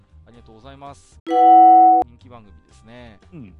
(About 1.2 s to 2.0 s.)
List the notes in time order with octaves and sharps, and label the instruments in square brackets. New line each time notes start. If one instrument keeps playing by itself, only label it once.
[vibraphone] E4 B4 F#5